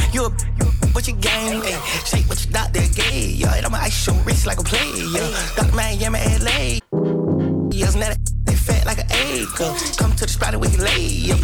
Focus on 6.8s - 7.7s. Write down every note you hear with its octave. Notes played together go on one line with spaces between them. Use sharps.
E3 G3 B3 D#4 G#4
F#2 D#3 G#3 C4 F4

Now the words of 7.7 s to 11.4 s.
Yes, now that they fat like an acre. Come to the spot where you lay up.